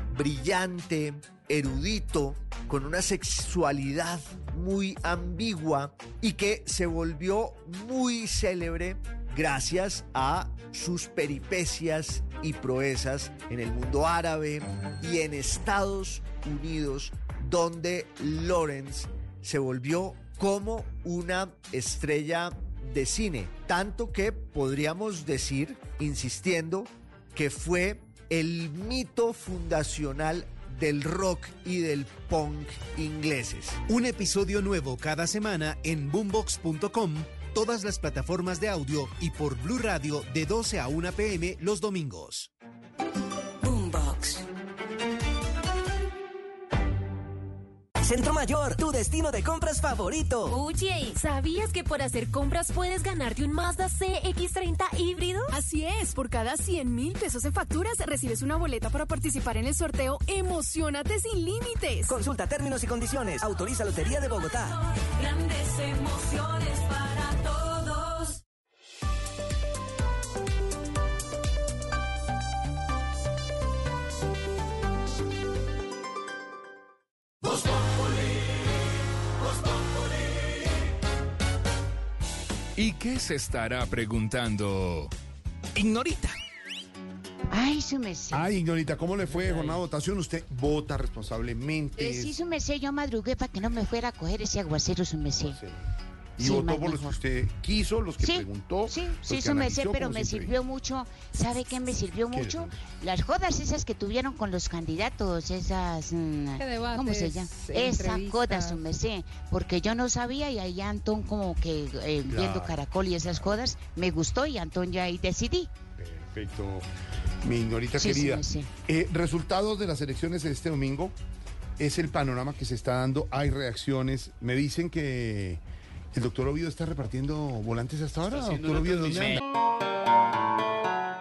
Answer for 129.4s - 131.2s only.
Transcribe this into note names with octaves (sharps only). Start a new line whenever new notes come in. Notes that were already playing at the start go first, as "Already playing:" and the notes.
Already playing: C#4
A#3
G3
A#2
A2
A3
F#3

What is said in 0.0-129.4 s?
brillante, erudito, con una sexualidad muy ambigua y que se volvió muy célebre gracias a sus peripecias y proezas en el mundo árabe y en Estados Unidos, donde Lawrence se volvió como una estrella de cine, tanto que podríamos decir, insistiendo, que fue el mito fundacional del rock y del punk ingleses. Un episodio nuevo cada semana en boombox.com, todas las plataformas de audio y por Blue Radio de 12 a 1 pm los domingos. Centro Mayor, tu destino de compras favorito. Oye, ¿sabías que por hacer compras puedes ganarte un Mazda CX30 híbrido? Así es, por cada 100 mil pesos en facturas recibes una boleta para participar en el sorteo Emocionate sin límites. Consulta términos y condiciones. Autoriza Lotería de Bogotá. Grandes emociones ¿Y qué se estará preguntando? Ignorita. Ay, su mesé. Ay, Ignorita, ¿cómo le fue jornada de votación? Usted vota responsablemente. Eh, sí, su mesé, yo madrugué para que no me fuera a coger ese aguacero, su mesé. Y sí, votó por los que usted quiso, los que Sí, preguntó. Sí, sí, mesé, analizó, pero me sirvió mucho. ¿Sabe qué me sirvió ¿Qué, mucho? Las jodas esas que tuvieron con los candidatos, esas... mm, ¿Qué debates, ¿Cómo se llama? Esa entrevistas? joda, su mesé. Porque yo no sabía y ahí Antón como que eh, viendo. Caracol y esas jodas, me gustó y Antón ya ahí decidí. Perfecto. Mi ignorita Sí, sí, querida. me sé. Eh, resultados de las elecciones de este domingo. Es el panorama que se está dando. Hay reacciones. Me dicen que el doctor Oviedo está repartiendo volantes hasta ahora. Doctor Oviedo, ¿dónde anda?